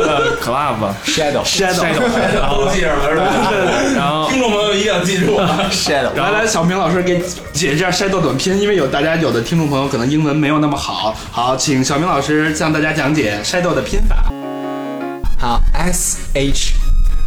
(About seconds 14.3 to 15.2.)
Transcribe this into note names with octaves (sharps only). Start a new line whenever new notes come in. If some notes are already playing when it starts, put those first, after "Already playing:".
Already playing: C#3
D#4 F#4
D#4 F#4
B3 D#4
C#4 F4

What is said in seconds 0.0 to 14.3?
club 吧 Shadow shadow，然后都记上了是吧？然后听众朋友一定要记住啊！Shadow，来来，小明老师给 解释一下 shadow 短拼，因为有大家有的听众朋友可能英文没有那么好，好，请小明老师向大家讲解 shadow 的拼法。